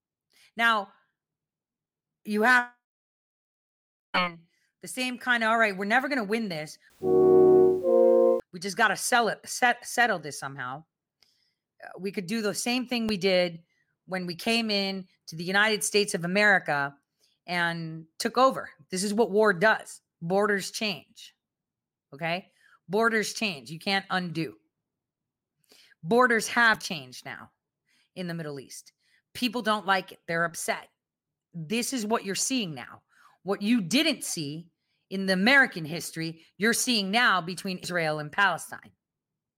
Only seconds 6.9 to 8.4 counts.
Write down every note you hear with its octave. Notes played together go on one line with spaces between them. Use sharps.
F#2 D#3 A#3 F#4
A#3 F4 C5